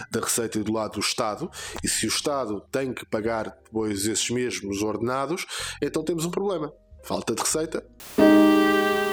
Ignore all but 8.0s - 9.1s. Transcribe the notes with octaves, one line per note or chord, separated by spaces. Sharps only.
G#3 D#4 G4 G#4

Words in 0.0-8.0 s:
da receita e do lado do Estado, e se o Estado tem que pagar depois esses mesmos ordenados, então temos um problema. Falta de receita